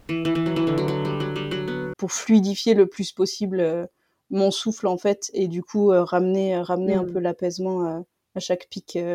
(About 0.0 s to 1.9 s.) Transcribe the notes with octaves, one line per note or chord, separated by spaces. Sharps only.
E3
E3
E3
F#3
E3
D3
F#3
F#3
G3
F#3
G3
F#3
B3